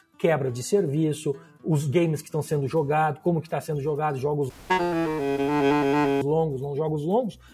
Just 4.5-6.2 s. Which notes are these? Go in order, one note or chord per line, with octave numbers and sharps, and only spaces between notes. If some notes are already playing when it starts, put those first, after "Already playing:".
F#3
F3
E3
D#3
C#3
C#3
D3
C#3
D3
C#3
D3
C#3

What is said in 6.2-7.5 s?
longos, não jogos longos,